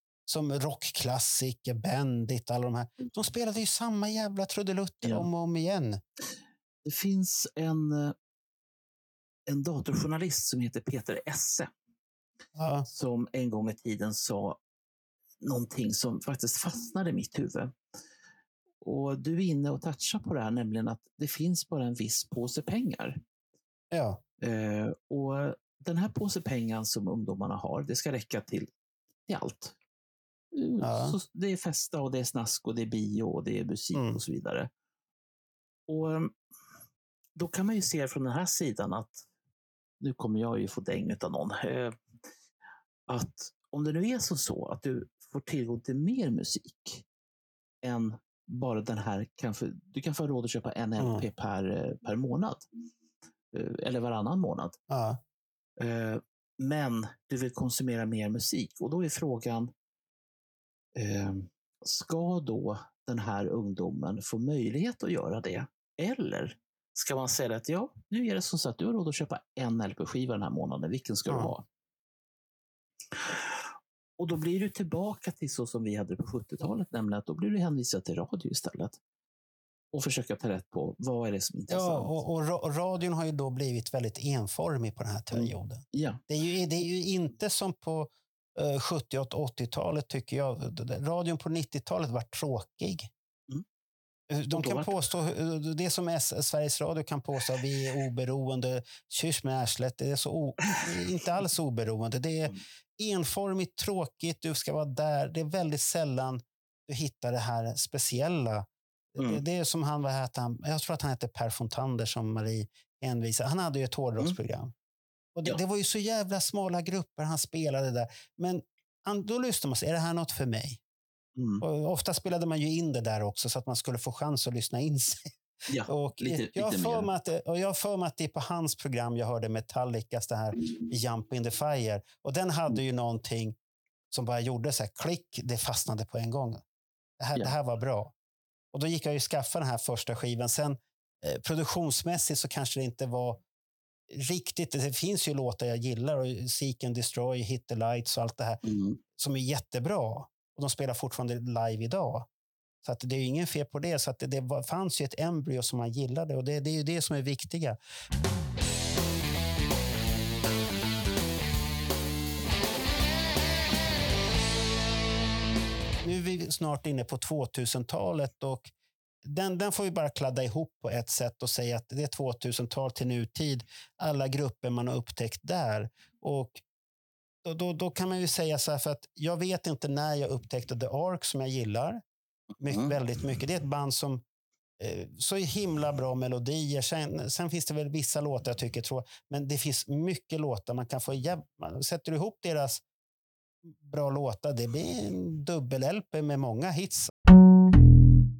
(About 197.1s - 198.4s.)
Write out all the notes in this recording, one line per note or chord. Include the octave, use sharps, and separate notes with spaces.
F#3
E1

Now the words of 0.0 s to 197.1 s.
som rockklassiker, Bandit, alla de här. De spelade ju samma jävla trudelutter Ja. om och om igen. Det finns en, eh, en datorjournalist som heter Peter Esse Ja, som en gång i tiden sa någonting som faktiskt fastnade i mitt huvud. Och du är inne och touchar på det här, nämligen att det finns bara en viss påse pengar. ja, Eh, och den här påse pengar som ungdomarna har, det ska räcka till, till allt. Eh, Ja. Så det är festa och det är snask och det är bio och det är musik Mm. och så vidare. Och eh, Då kan man ju se från den här sidan att, nu kommer jag ju få däng av någon, eh, att om det nu är så, så att du får tillgång till mer musik än bara den här, kanske, du kan få råd att köpa en Mm. LP per, eh, per månad. Eh, Eller varannan månad. Eh, men du vill konsumera mer musik. Och då är frågan, ska då den här ungdomen få möjlighet att göra det? Eller ska man säga att ja, nu är det som så att du har råd att köpa en LP-skiva den här månaden. Vilken ska Ja. du ha? Och då blir du tillbaka till så som vi hade det på 70-talet, nämligen att då blir du hänvisad till radio istället. Och försöka ta rätt på vad är det som är intressant. Ja, och, och ra- radion har ju då blivit väldigt enformig på den här perioden. ja. Det, är ju, det är ju inte som på eh, 70 och 80-talet, tycker jag. Radion på 90-talet var tråkig. Mm. Eh, De kan påstå, eh, det som Sveriges Radio kan påstå, att vi är oberoende, kyss med arslet, det är så o, inte alls oberoende. Det är Mm. Enformigt, tråkigt, du ska vara där. Det är väldigt sällan du hittar det här speciella. Mm. Det, det är som han, vad heter han, jag tror att han hette Per Fontander som Marie hänvisar. Han hade ju ett hårdrocksprogram. Och det, Ja. det var ju så jävla smala grupper han spelade där. Men han, då lyssnade man sig, är det här något för mig? Mm. Ofta spelade man ju in det där också så att man skulle få chans att lyssna in sig. Ja. Och Lite- jag, har att, och jag för mig att det är på hans program jag hörde Metallicas det här Jump in the fire. Och den hade ju någonting som bara gjorde så här klick, det fastnade på en gång. Det här, Ja. det här var bra. Och då gick jag ju skaffa den här första skivan. Sen eh, produktionsmässigt så kanske det inte var riktigt. Det finns ju låtar jag gillar och Seek and Destroy, Hit the Lights och allt det här Mm. som är jättebra. Och de spelar fortfarande live idag. Så att det är ingen fel på det. Så att det, det fanns ju ett embryo som man gillade och det, det är ju det som är viktiga. Nu är vi snart inne på 2000-talet och den, den får vi bara kladda ihop på ett sätt och säga att det är 2000-tal till nutid. Alla grupper man har upptäckt där. Och då, då, då kan man ju säga så här, för att jag vet inte när jag upptäckte The Ark som jag gillar mycket, Mm. väldigt mycket. Det är ett band som eh, så himla bra melodier. Sen, sen finns det väl vissa låtar jag tycker, tror, men det finns mycket låtar man kan få. jäv- man- Sätter du ihop deras bra låtar, det blir en dubbel-LP med många hits.